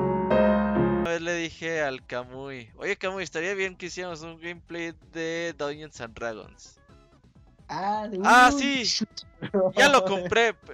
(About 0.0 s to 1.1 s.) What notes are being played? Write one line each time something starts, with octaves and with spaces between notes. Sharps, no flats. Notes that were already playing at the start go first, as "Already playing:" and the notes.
Already playing: C#2 C#3 F#3
C#2 C5 D#5
C#3 F3